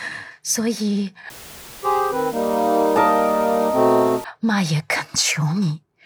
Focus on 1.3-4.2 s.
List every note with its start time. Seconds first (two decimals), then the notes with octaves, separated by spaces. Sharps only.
1.84 G4 G#4 C5
2.12 D#3 C4 B4
2.32 G3 A#3 D#4
2.96 A#4 D#5 A5
3.73 B2 A3 C4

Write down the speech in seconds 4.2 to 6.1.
妈也恳求你